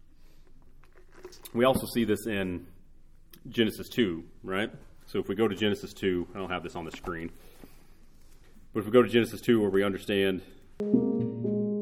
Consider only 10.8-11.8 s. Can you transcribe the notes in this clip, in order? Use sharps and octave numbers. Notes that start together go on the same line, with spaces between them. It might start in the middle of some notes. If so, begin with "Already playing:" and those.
Already playing: G#3
A#3
A#2
G#3